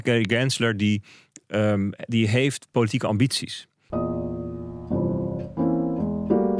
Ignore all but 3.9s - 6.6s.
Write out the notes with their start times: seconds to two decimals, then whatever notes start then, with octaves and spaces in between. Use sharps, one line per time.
3.92 E2 A#2 D#5 D#6
4.90 G1 F2 C3 E3
5.57 E3 A#3 C4 C#4 E4
5.98 E2 G#3
6.30 G3 A3 A#3 F#4 G4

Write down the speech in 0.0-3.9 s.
Gary Gensler die, ehm, die heeft politieke ambities.